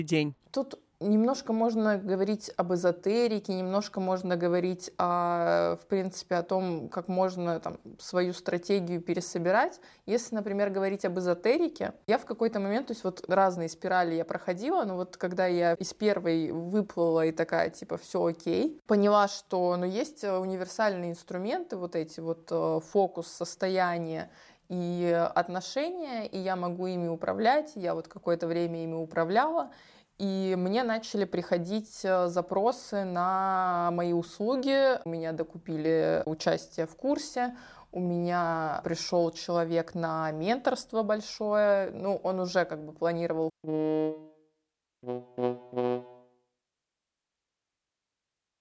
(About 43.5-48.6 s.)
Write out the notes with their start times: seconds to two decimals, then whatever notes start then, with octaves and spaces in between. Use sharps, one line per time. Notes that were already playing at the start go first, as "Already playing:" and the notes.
43.65 D#3
45.05 B2
45.38 B2
45.74 B2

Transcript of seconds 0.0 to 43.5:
день. Тут Немножко можно говорить об эзотерике, немножко можно говорить, о, в принципе, о том, как можно там, свою стратегию пересобирать. Если, например, говорить об эзотерике, я в какой-то момент, то есть вот разные спирали я проходила, но вот когда я из первой выплыла и такая, типа, все окей, поняла, что ну, есть универсальные инструменты, вот эти вот э, фокус, состояние и отношения, и я могу ими управлять, я вот какое-то время ими управляла, и мне начали приходить э, запросы на мои услуги. У меня докупили участие в курсе. У меня пришел человек на менторство большое. Ну, он уже как бы планировал